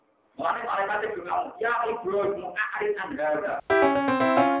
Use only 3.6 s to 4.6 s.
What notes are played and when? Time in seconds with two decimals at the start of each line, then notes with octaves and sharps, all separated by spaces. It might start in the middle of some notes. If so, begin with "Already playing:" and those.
3.70 E4 G4
3.82 C#4
3.95 C#4
4.08 C4
4.20 C4 E4
4.37 C#4 F4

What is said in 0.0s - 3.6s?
Mulane malaikat juga ya Ibrahim arit anda